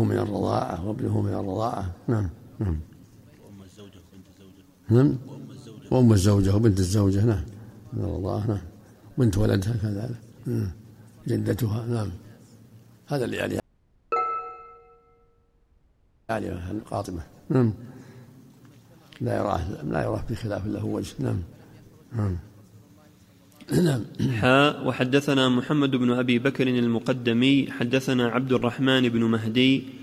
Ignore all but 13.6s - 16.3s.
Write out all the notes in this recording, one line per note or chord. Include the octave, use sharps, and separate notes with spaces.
A#4 F#5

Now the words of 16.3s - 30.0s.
عالية قاطبة نعم. لا يراه لا يراه بخلاف له وجه. نعم. نعم. نعم. حاء وحدثنا محمد بن أبي بكر المقدمي حدثنا عبد الرحمن بن مهدي